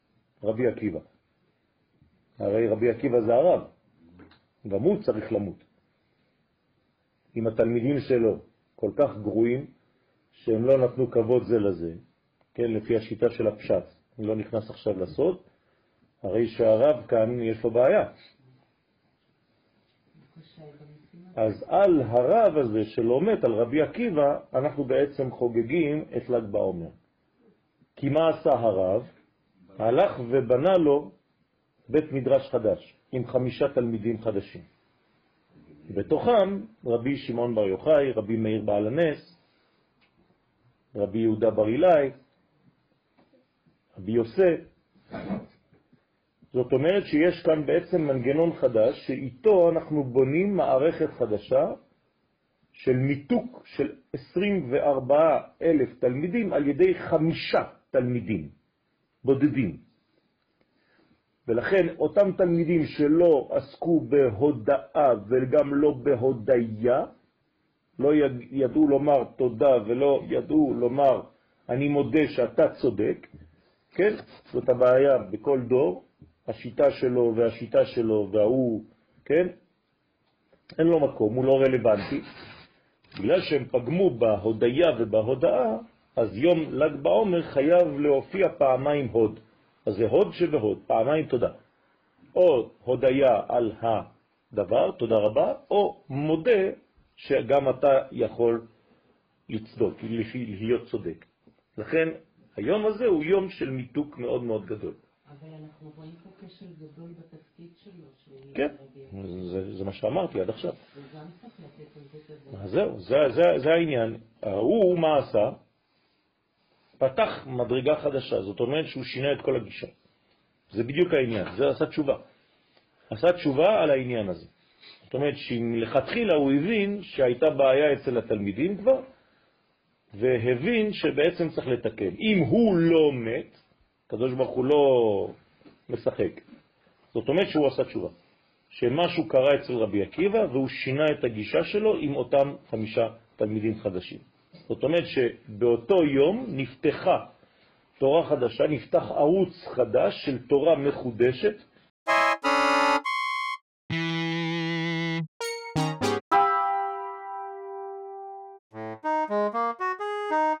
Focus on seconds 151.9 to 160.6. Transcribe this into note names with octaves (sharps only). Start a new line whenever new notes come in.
E4 C#5 D#5 E5 G#5 C6
C#4 D4 A4 B5 D#6 F6
C6 C#6
E3
A#4 C#7
D#3 C#4 A#5
G#2 B3 C#4 G4 G#4
G4 F5 B5 E6
A2
D#4
G#3
A#3
F#4
G#4
D#4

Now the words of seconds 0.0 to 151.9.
רבי עקיבא. הרי רבי עקיבא זה הרב, גם הוא צריך למות. אם התלמידים שלו כל כך גרועים, שהם לא נתנו כבוד זה לזה, כן, לפי השיטה של הפשט, אני לא נכנס עכשיו לסוד, הרי שהרב כאן יש לו בעיה. אז על הרב הזה שלא מת, על רבי עקיבא, אנחנו בעצם חוגגים את ל"ג בעומר. כי מה עשה הרב? הלך ובנה לו בית מדרש חדש, עם חמישה תלמידים חדשים. בתוכם רבי שמעון בר יוחאי, רבי מאיר בעל הנס, רבי יהודה בר אילאי, רבי יוסף. זאת אומרת שיש כאן בעצם מנגנון חדש שאיתו אנחנו בונים מערכת חדשה של מיתוק של 24 אלף תלמידים על ידי חמישה תלמידים בודדים. ולכן אותם תלמידים שלא עסקו בהודאה וגם לא בהודיה, לא ידעו לומר תודה ולא ידעו לומר אני מודה שאתה צודק, כן? זאת הבעיה בכל דור, השיטה שלו והשיטה שלו והוא, כן? אין לו מקום, הוא לא רלוונטי. בגלל שהם פגמו בהודיה ובהודאה, אז יום ל"ג בעומר חייב להופיע פעמיים הוד. אז זה הוד שבהוד, פעמיים תודה. או הודיה על הדבר, תודה רבה, או מודה שגם אתה יכול לצדוק, להיות צודק. לכן היום הזה הוא יום של מיתוק מאוד מאוד גדול. אבל אנחנו רואים פה כשל גדול בתפקיד שלו. כן, זה, זה מה שאמרתי עד עכשיו. וגם צריך לתת על זה כזה. זהו, זה, זה, זה העניין. הוא מה עשה? פתח מדרגה חדשה, זאת אומרת שהוא שינה את כל הגישה. זה בדיוק העניין, זה עשה תשובה. עשה תשובה על העניין הזה. זאת אומרת שמלכתחילה הוא הבין שהייתה בעיה אצל התלמידים כבר, והבין שבעצם צריך לתקן. אם הוא לא מת, הקדוש ברוך הוא לא משחק. זאת אומרת שהוא עשה תשובה. שמשהו קרה אצל רבי עקיבא והוא שינה את הגישה שלו עם אותם חמישה תלמידים חדשים. זאת אומרת שבאותו יום נפתחה תורה חדשה, נפתח ערוץ חדש של תורה מחודשת